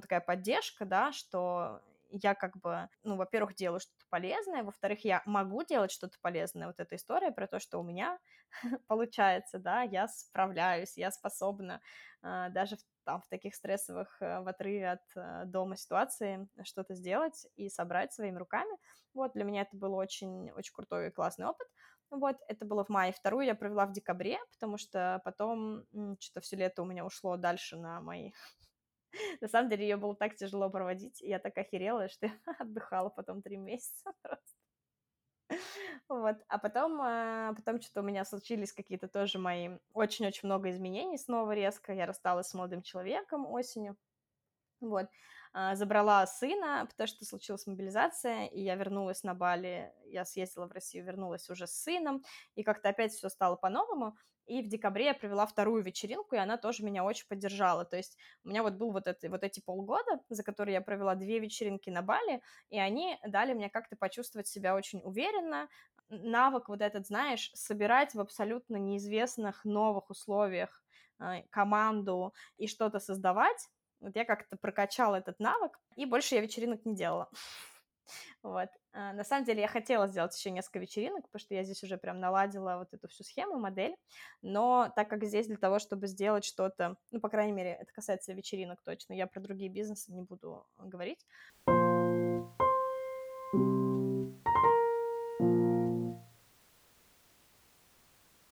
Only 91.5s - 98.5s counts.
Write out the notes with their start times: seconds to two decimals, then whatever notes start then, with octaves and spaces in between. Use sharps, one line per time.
91.68 A#2 F3 C5 C6
92.60 C5 C6
93.53 C3 G3
94.46 A#5
94.55 C6
94.63 A#4 A#5
95.40 A#2 F3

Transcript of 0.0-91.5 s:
такая поддержка, да, что я как бы, ну, во-первых, делаю что-то полезное, во-вторых, я могу делать что-то полезное. Вот эта история про то, что у меня получается, да, я справляюсь, я способна э, даже в, там в таких стрессовых, э, в отрыве от э, дома ситуации что-то сделать и собрать своими руками. Вот, для меня это был очень, очень крутой и классный опыт. Вот, это было в мае. Вторую я провела в декабре, потому что потом что-то все лето у меня ушло дальше на мои на самом деле ее было так тяжело проводить, я так охерела, что я отдыхала потом три месяца просто. Вот, а потом, а, потом что-то у меня случились какие-то тоже мои очень-очень много изменений снова резко. Я рассталась с молодым человеком осенью, вот. А, забрала сына, потому что случилась мобилизация, и я вернулась на Бали, я съездила в Россию, вернулась уже с сыном, и как-то опять все стало по-новому, и в декабре я провела вторую вечеринку, и она тоже меня очень поддержала, то есть у меня вот был вот, это, вот эти полгода, за которые я провела две вечеринки на Бали, и они дали мне как-то почувствовать себя очень уверенно, навык вот этот, знаешь, собирать в абсолютно неизвестных новых условиях а, команду и что-то создавать, вот я как-то прокачала этот навык, и больше я вечеринок не делала. Вот. А, на самом деле я хотела сделать еще несколько вечеринок, потому что я здесь уже прям наладила вот эту всю схему, модель, но так как здесь для того, чтобы сделать что-то, ну, по крайней мере, это касается вечеринок точно, я про другие бизнесы не буду говорить,